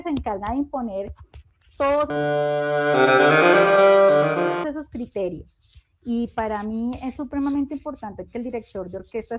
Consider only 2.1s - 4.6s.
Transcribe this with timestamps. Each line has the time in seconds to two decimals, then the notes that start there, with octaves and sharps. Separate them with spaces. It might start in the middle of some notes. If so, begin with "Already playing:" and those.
Already playing: D3
2.94 C3
3.07 C3
3.19 D3
3.30 D#3
3.42 F3
3.53 G3
3.66 G3
3.77 G3
4.10 D3
4.23 D#3
4.36 F3